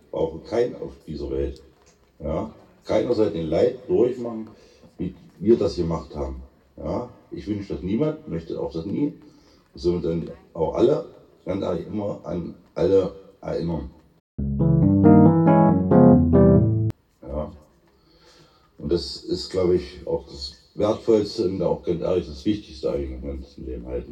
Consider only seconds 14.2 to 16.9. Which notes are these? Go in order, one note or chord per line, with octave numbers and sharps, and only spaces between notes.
C#2
C#3 E3
G2
D#3 G3 A#3 D#4
E3
G#3 C#4 E4
F#2
C#3 F3 G#3 B3
E2
C3 E3 G3
A2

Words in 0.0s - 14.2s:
Brauchen keinen auf dieser Welt. Ja, keiner sollte den Leid durchmachen, wie wir das gemacht haben. Ja, ich wünsche das niemand, möchte auch das nie. Somit dann auch alle, ehrlich, immer an alle erinnern.